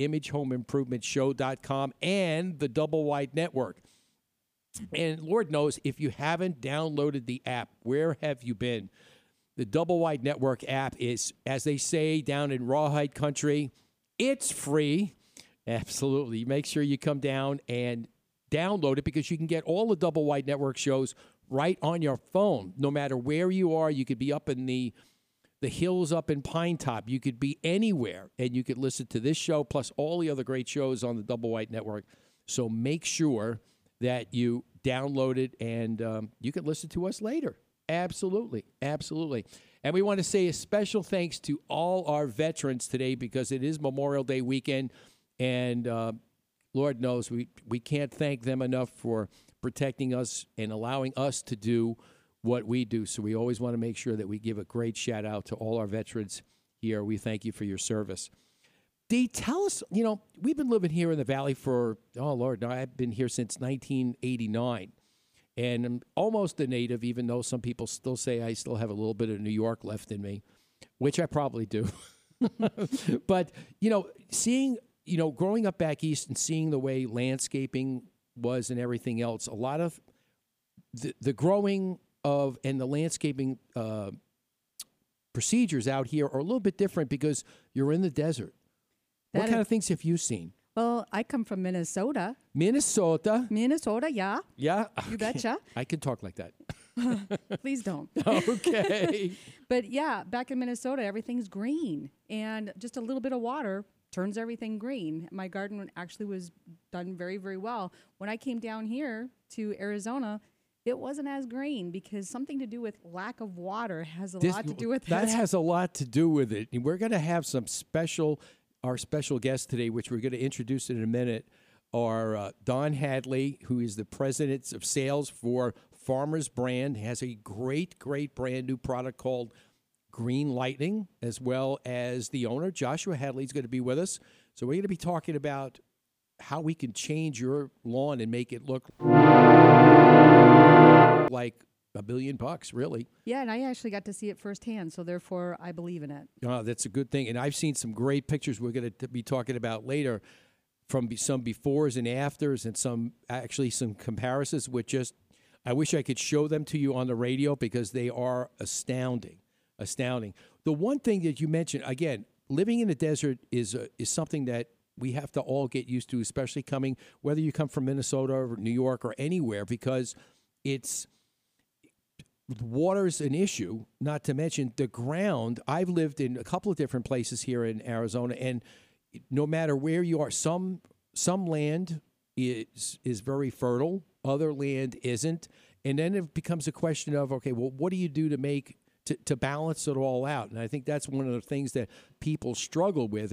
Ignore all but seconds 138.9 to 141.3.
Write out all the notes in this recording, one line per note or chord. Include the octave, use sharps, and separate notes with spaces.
B2 D3 D#3 B3 D4 F4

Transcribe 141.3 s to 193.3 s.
like a billion bucks, really. Yeah, and I actually got to see it firsthand, so therefore I believe in it. Oh, that's a good thing. And I've seen some great pictures we're going to be talking about later from some befores and afters and some actually some comparisons with just I wish I could show them to you on the radio because they are astounding. Astounding. The one thing that you mentioned again, living in the desert is a, is something that we have to all get used to, especially coming whether you come from Minnesota or New York or anywhere because it's water's an issue, not to mention the ground. I've lived in a couple of different places here in Arizona, and no matter where you are, some some land is is very fertile, other land isn't, and then it becomes a question of okay, well, what do you do to make to, to balance it all out? And I think that's one of the things that people struggle with,